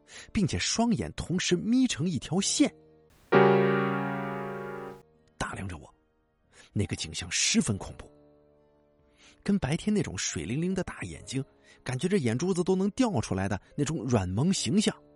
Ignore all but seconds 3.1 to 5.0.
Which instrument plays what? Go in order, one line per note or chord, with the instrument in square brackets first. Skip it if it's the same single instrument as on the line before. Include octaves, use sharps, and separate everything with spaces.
[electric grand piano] C#3 G3 C#4 F#4 G4 A#4